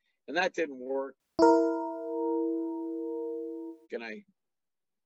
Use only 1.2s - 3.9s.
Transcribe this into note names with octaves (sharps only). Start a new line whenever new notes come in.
E4 A#4